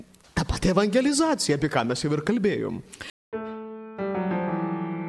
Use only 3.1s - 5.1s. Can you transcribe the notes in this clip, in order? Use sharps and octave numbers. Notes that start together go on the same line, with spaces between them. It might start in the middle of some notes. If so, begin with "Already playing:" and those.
A3
G3
F#3
F3
E3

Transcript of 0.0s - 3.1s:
Ta pati evangelizacija, apie ką mes jau ir kalbėjom.